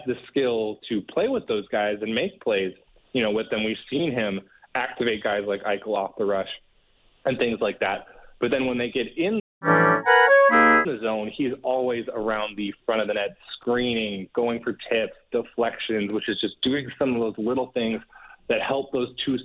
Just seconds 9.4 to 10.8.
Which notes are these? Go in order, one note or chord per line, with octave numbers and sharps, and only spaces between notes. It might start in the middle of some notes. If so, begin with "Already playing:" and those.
A2 E3 F3 G3 C#4 D4
A#4 B4 F#5 G#5 A#5 B5
C#5
D#2 A#3 D#4 G#4 B5 E6